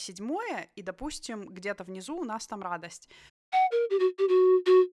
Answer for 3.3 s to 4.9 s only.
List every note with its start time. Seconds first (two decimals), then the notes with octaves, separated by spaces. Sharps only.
3.53 F#5
3.72 A#4
3.90 G4
3.99 F#4
4.18 G4
4.29 F#4
4.66 F#4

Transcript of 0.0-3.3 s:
седьмое, и, допустим, где-то внизу у нас там радость.